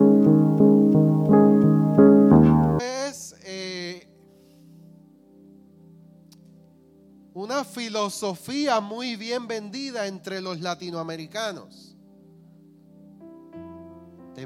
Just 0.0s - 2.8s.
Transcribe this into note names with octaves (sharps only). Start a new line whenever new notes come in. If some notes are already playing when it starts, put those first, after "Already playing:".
Already playing: D#3 G#3 C#4 G#4
D#3
G#3 C#4 G#4
D#3
G#3 C#4 G#4
D#3
G#3 C#4 G#4
D#2